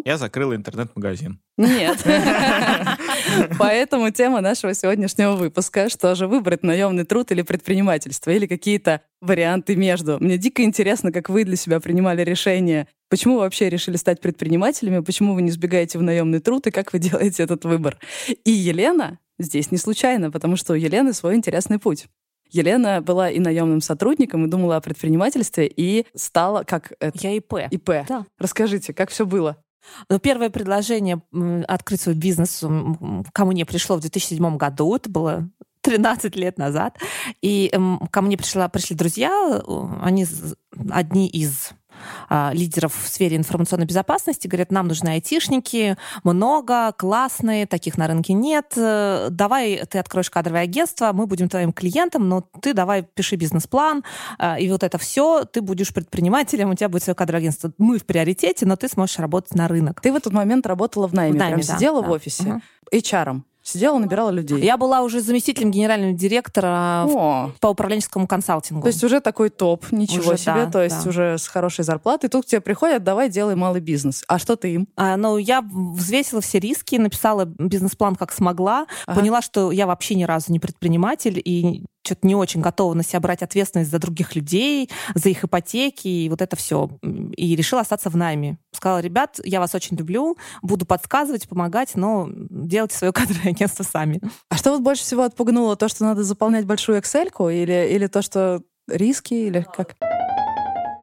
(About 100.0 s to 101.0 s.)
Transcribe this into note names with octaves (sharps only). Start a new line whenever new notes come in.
E5
F5
F#5
G5
G#5
A5
G#5
G5
F5
G#5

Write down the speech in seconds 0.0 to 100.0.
Я закрыл интернет-магазин. Нет. Поэтому тема нашего сегодняшнего выпуска, что же выбрать, наемный труд или предпринимательство, или какие-то варианты между. Мне дико интересно, как вы для себя принимали решение, почему вы вообще решили стать предпринимателями, почему вы не сбегаете в наемный труд и как вы делаете этот выбор. И Елена здесь не случайно, потому что у Елены свой интересный путь. Елена была и наемным сотрудником, и думала о предпринимательстве, и стала как это, Я ИП. ИП. Да. Расскажите, как все было? Ну, первое предложение открыть свой бизнес ко мне пришло в 2007 году. Это было 13 лет назад. И м, ко мне пришла, пришли друзья, они одни из лидеров в сфере информационной безопасности, говорят, нам нужны айтишники, много, классные, таких на рынке нет. Э, Давай ты откроешь кадровое агентство, мы будем твоим клиентом, но ты давай пиши бизнес-план, а, и вот это все, ты будешь предпринимателем, у тебя будет свое кадровое агентство. Мы в приоритете, но ты сможешь работать на рынок. Ты в этот момент работала в найме, В найме, прям да, сидела да. в офисе, Мгм. HR-ом. Сидела, набирала людей. Я была уже заместителем генерального директора О, по управленческому консалтингу. то есть уже такой топ, ничего Уже, себе, да, то есть да. уже с хорошей зарплатой. Тут к тебе приходят, давай делай малый бизнес. А что ты им? А, ну, я взвесила все риски, написала бизнес-план как смогла, Ага. поняла, что я вообще ни разу не предприниматель и что-то не очень готова на себя брать ответственность за других людей, за их ипотеки и вот это все. И решила остаться в найме. Сказала, ребят, я вас очень люблю, буду подсказывать, помогать, но делайте свое кадровое агентство сами. А что вот больше всего отпугнуло? То, что надо заполнять большую excel или, или то, что риски или как?